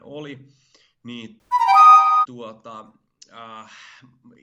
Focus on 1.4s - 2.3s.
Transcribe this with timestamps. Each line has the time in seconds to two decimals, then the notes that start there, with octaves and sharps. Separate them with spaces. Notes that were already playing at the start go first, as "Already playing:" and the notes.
1.52 B5
1.59 A#5
1.67 G5
1.74 D#6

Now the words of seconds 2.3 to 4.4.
tuota, äh,